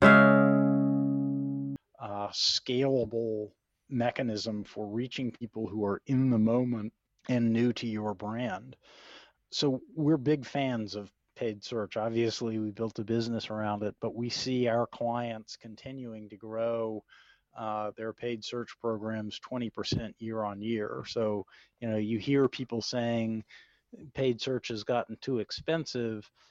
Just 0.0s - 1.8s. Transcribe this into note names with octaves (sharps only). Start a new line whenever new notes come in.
C#3 G#3 E5 F5